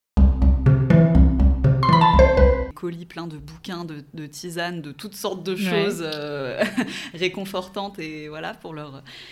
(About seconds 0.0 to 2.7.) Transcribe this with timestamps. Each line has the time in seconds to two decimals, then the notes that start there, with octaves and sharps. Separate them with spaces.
0.17 C2
0.42 C2
0.66 C3
0.90 E3
1.15 C2
1.40 C2
1.64 C3
1.83 C6
1.89 E3 B5
2.01 A5
2.14 C2
2.19 C5
2.37 C2 B4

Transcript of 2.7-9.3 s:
colis pleins de bouquins, de, tisanes, de toutes sortes de choses euh, réconfortantes et voilà pour leur